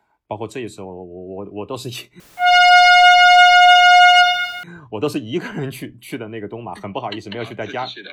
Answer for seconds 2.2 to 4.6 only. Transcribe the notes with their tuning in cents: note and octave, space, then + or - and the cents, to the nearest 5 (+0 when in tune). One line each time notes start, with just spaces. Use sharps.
F5 +45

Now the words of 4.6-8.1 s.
我都是一个人去去的那个东马，很不好意思没有去带家，